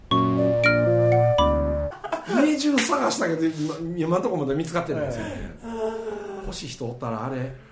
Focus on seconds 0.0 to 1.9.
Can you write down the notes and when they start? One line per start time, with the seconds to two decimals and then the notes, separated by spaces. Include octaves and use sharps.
0.11 F#2 A#2 C#6
0.37 D5
0.64 A#1 F6 A#6 D7
0.86 F3
1.12 F#5 C#7
1.38 E1 D2 B5 D6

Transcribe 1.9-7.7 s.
家中探したけど今今のところまだ見つかってないんですよね。欲しい人おったらあれ